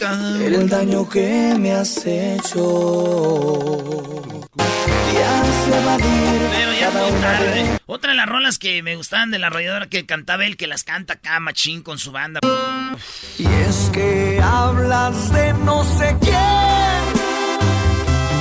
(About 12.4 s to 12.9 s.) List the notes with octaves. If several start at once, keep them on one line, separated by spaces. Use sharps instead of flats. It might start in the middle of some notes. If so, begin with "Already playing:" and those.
C4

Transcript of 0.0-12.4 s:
el daño que me has hecho. Y así evadir Pero ya cada muy una tarde. Otra de las rolas que me gustaban de la arrolladora que cantaba él, que las canta acá machín con su banda.